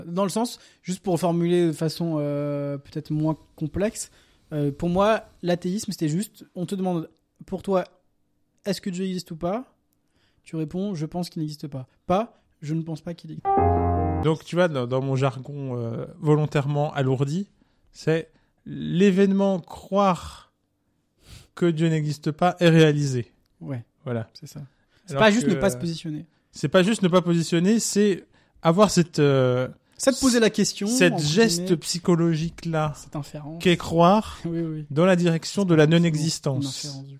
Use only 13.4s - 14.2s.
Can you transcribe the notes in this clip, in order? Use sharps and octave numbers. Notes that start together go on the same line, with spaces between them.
G4
F2 G#4
F2
D#3